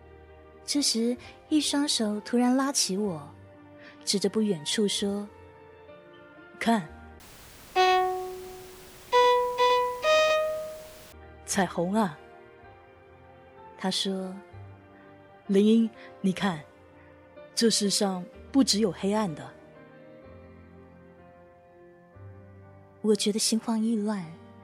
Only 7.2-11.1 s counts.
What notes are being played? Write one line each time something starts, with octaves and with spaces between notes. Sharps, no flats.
F#4
B4
B4
D#5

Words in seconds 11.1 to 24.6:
彩虹啊！”他说：“林英，你看，这世上不只有黑暗的。”我觉得心慌意乱，